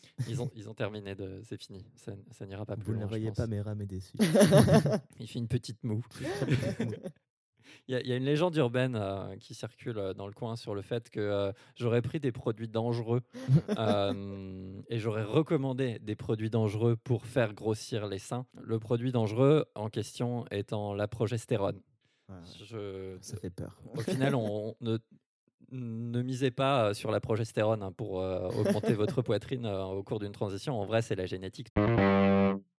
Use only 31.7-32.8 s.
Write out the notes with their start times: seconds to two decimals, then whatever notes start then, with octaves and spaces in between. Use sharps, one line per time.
31.77 G#2
31.87 A#2
31.98 G2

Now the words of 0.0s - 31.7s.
Ils ont, ils ont terminé, de, c'est fini. Ça, ça n'ira pas plus Vous ne loin. le je voyez pas, mais Ram est déçu. Il fait une petite moue. Il y, a- il y a une légende urbaine euh, qui circule euh, dans le coin sur le fait que euh, j'aurais pris des produits dangereux euh, et j'aurais recommandé des produits dangereux pour faire grossir les seins. Le produit dangereux en question étant la progestérone. Ouais, ouais. Je- Ça fait peur. au final, on, on ne, ne misez pas euh, sur la progestérone hein, pour euh, augmenter votre poitrine euh, au cours d'une transition. En vrai, c'est la génétique.